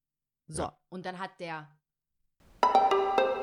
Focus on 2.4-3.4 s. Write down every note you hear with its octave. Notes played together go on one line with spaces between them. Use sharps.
B5
G5
G4
C5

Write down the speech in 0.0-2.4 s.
So, Ja. und dann hat der